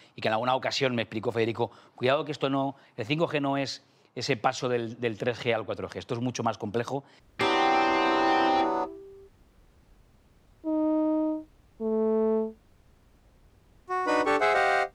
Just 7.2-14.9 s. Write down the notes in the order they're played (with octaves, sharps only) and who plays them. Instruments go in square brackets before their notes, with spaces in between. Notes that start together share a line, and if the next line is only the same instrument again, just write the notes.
[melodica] F#3 B3 D4 [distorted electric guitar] C4 [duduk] E4 [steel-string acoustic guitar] G4
[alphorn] D#4
A3
[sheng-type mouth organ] F#4
D4 D#4 F#4 B4 B5
D4 G4 A4 C#6
G#4 C5 E5 F#5
G4 C5 D#5 F5 F#5